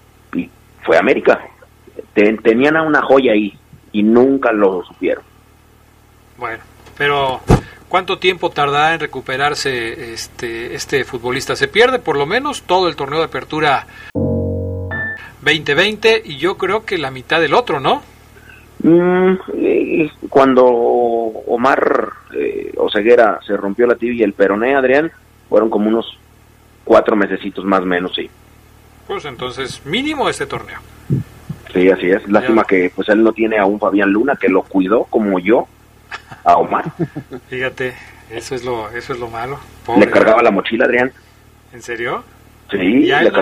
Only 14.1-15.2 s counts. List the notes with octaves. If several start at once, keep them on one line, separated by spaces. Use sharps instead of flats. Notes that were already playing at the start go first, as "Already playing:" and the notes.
F#1
A6